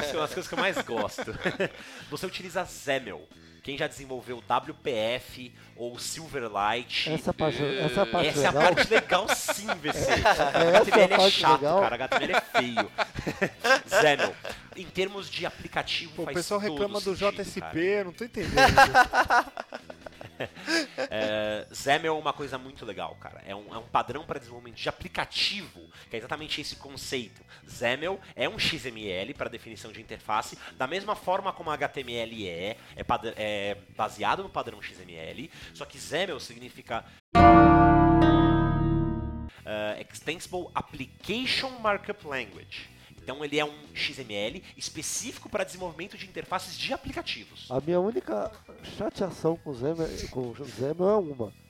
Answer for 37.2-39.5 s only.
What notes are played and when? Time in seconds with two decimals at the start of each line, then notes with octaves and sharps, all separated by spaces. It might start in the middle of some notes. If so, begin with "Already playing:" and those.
37.35 D1 A#1 F3 A#3 D4 E4
38.22 D#4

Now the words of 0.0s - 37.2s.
Isso é uma das coisas que eu mais gosto. Você utiliza Xaml. Quem já desenvolveu WPF ou Silverlight. Essa parte, essa é a parte Essa é a legal. parte legal sim, VC. essa HTML é é chato, legal. cara. HTML é feio. Xaml. Em termos de aplicativo, Pô, o pessoal todo reclama do sentido, JSP, cara. eu não tô entendendo. É, XAML é uma coisa muito legal, cara. É um, é um padrão para desenvolvimento de aplicativo, que é exatamente esse conceito. XAML é um XML para definição de interface, da mesma forma como HTML é, é, é baseado no padrão XML, só que XAML significa